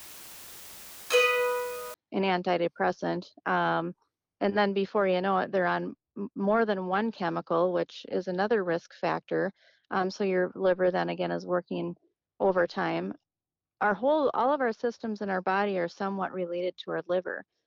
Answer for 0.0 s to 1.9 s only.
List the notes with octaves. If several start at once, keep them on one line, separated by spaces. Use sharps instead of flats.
B4 D#5 E6